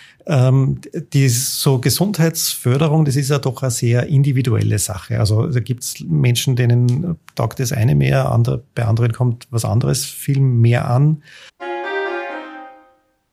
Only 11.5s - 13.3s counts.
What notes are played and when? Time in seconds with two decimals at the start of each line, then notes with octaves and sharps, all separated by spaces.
11.61 C#4 F4
11.84 D#4 G4
12.06 C#4 F4
12.29 C4 D#4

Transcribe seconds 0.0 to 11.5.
Ähm, die so Gesundheitsförderung, das ist ja doch eine sehr individuelle Sache. Also da gibt's Menschen, denen taugt das eine mehr, andere, bei anderen kommt was anderes viel mehr an.